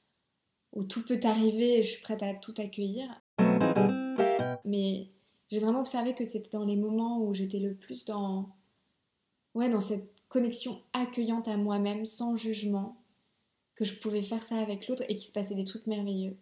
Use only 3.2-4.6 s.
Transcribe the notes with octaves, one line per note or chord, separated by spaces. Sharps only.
B2 F#3 A3 B3 C4
E3 F#3 C4 D#4 F4 G#4
B2 D3 G3 G#4
C4
G4 A#4 C#5 E5 F5 G5
B2 G5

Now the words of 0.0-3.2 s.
où tout peut arriver et je suis prête à tout accueillir.